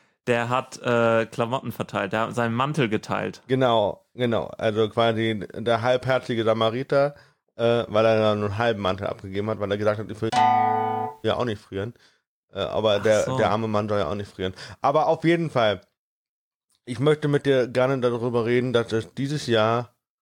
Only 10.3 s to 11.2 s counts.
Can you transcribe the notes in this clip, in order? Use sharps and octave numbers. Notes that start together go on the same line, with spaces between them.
A2 B3